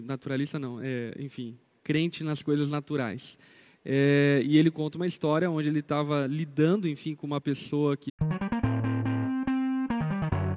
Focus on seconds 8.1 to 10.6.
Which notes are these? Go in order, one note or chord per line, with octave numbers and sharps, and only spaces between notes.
D#3
F#3
G3
A#3
A2 C4
C4
C4
C4
A#3
D#3
G3
D#3
F#2 D3 F#3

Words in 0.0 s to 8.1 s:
Naturalista não, é, enfim, crente nas coisas naturais. É, e ele conta uma história onde ele estava lidando, enfim, com uma pessoa que